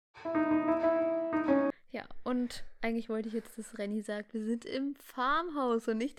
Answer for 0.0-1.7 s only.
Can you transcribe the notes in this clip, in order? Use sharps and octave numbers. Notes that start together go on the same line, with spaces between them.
E4
D#4
D#4
E4
E4
D#4
C#4